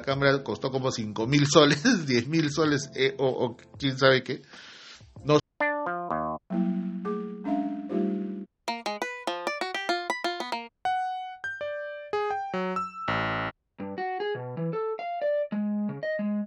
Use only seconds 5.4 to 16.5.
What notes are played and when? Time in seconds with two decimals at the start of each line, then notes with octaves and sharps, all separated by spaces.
5.60 D4
5.86 F3
6.10 D#2
6.50 F#3 G3 A#3 E4
7.05 A3 G#4 D6
7.44 G#3 C#4 D4 E5 F5
7.89 G3 A3 D#4 F4 G4 C5
8.68 A#3
8.86 G#3
9.02 B4
9.27 F3
9.47 D5
9.61 F#4
9.74 G4
9.89 F4
10.10 B5
10.24 F4
10.40 B3
10.52 A#3
10.85 F#5
11.44 G6
11.61 D5
12.13 G#4
12.31 G5
12.54 F#3
12.76 E6
13.08 A1
13.80 G2
13.98 F#4
14.20 G#4
14.35 B2
14.57 E3
14.73 A4
14.99 F5
15.22 D5
15.52 G#3
15.89 C#3
16.03 D#5
16.19 G#3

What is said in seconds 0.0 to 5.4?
cámara costó como cinco mil soles, diez mil soles eh, o quién sabe qué, no